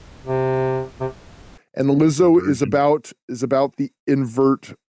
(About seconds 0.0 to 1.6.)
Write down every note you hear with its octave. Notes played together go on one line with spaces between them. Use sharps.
C3
C3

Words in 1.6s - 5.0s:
and Lizzo Inversion. is about is about the invert